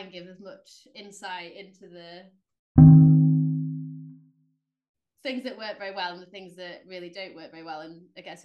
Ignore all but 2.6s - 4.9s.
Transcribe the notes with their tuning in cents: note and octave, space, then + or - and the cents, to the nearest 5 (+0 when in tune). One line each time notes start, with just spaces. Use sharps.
D#3 +0 C4 +0